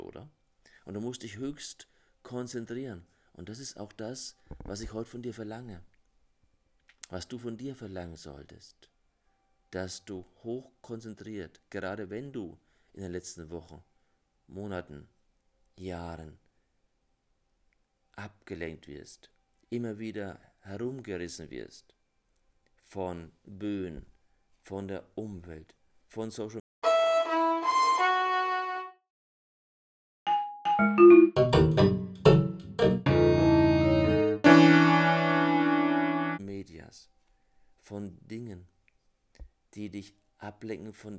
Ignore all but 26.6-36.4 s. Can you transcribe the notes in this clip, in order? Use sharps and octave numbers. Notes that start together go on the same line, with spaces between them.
E5
E4
C6
F#4
G#5
G#5
G#3
F4
E4
B2
D#2 A2 B4 A#5
B1 G2 B5
C#3 E3 F#3 A4
B1 A#3
E2 G2 C#3 D#4 F4 A4 B4
E3 E4 A5
E4 C#5
G#2 A4
E3 C#4 D4